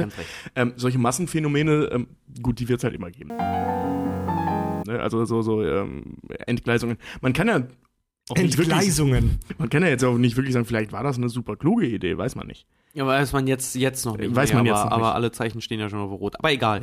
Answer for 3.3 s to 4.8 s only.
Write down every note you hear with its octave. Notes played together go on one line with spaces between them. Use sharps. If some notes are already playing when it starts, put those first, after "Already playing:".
Already playing: A#3
F#2 F5 G5
F#5 G#5
B3
G5 A5
C#3
F#2
E3 A5
G#5
G#3 G5 A5